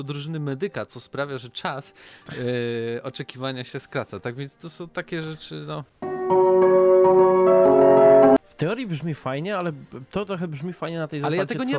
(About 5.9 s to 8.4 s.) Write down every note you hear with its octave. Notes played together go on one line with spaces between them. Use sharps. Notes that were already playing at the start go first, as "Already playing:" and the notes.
F#4
F#3
C#5
F#3
C#5
E5
C#3
A#5
E5
C4